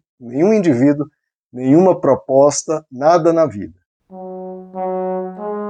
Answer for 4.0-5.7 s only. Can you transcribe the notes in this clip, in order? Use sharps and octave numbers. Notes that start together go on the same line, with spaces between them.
F#3
F#3
G#3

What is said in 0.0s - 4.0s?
nenhum indivíduo, nenhuma proposta, nada na vida.